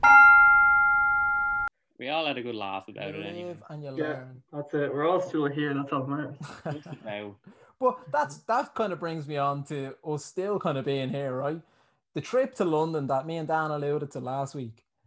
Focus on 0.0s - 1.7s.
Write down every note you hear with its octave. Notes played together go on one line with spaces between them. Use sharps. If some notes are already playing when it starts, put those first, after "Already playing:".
G#5 A#5 F6 C7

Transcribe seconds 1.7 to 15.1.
we all had a good laugh about you it. Anyway. And you yeah, learn. That's it. We're all still here. That's all that matters. but that's that kind of brings me on to us still kind of being here, right? The trip to London that me and Dan alluded to last week